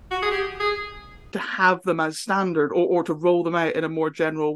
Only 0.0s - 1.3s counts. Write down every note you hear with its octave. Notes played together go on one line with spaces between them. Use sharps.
F#4
G#4
G4
G#4